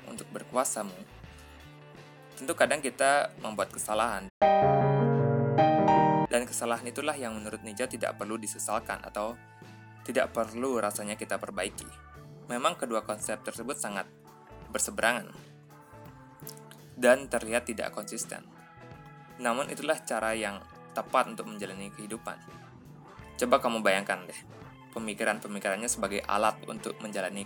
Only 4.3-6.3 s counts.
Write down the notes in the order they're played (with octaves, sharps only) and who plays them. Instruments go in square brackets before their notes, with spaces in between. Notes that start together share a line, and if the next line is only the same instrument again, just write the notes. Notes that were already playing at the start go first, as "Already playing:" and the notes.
[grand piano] G3 D#5 G5
C#3
C#3
A#3
A#2
A#3
D#3 D#5 G5
G3
G5 A#5
D#3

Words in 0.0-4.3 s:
untuk berkuasamu, tentu kadang kita membuat kesalahan,